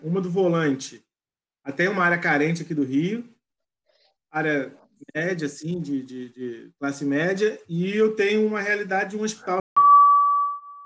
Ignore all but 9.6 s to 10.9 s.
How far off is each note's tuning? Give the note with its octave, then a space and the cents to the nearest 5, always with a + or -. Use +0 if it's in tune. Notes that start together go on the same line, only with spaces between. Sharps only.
D6 -40